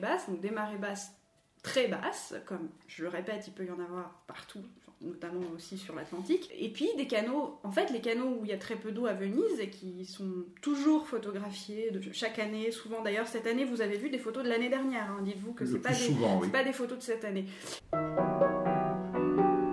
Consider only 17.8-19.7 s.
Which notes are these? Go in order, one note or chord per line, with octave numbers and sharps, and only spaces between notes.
D#3 E5
F#3 B3 E4 G4 C#5
D#3 C#5
F#3 B3 E4 G4
F#3
B3 D4 F#4 B4
F#3 G4